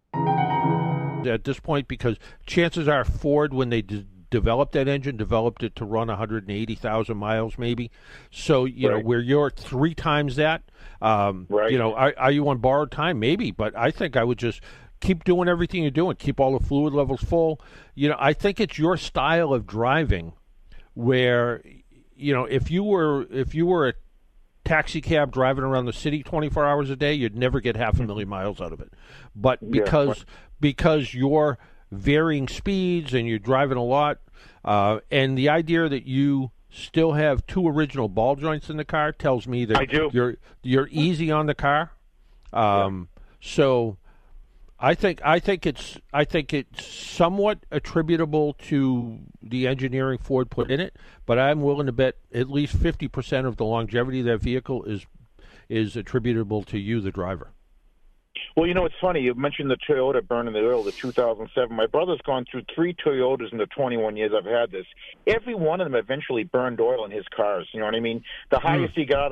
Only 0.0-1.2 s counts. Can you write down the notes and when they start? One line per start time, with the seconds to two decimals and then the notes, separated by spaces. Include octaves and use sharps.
0.14 C#3 E3 A#5
0.27 G5
0.38 F#5
0.50 A#5
0.62 C#3 E3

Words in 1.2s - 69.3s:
at this point, because chances are Ford, when they d- developed that engine, developed it to run 180,000 miles, maybe. So you know, where you're three times that, um, Right. you know, are, are you on borrowed time? Maybe, but I think I would just keep doing everything you're doing, keep all the fluid levels full. You know, I think it's your style of driving where, you know, if you were if you were a taxi cab driving around the city 24 hours a day, you'd never get half a million miles out of it. But because because you're varying speeds and you're driving a lot, uh, and the idea that you still have two original ball joints in the car tells me that I do. you're you're easy on the car. Um, So I think I think it's I think it's somewhat attributable to the engineering Ford put in it, but I'm willing to bet at least fifty percent of the longevity of that vehicle is is attributable to you, the driver. Well, you know, it's funny. You mentioned the Toyota burning the oil, the 2007. My brother's gone through three Toyotas in the 21 years I've had this. Every one of them eventually burned oil in his cars. You know what I mean? The hmm. highest he got out